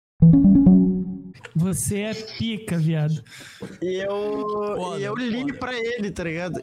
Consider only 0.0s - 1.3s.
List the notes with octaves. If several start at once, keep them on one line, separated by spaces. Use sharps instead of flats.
E3
C#4
G3
C#4
F#3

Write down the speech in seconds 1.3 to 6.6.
Você é pica, viado. E eu, Foda, e eu li foda. pra ele, tá ligado?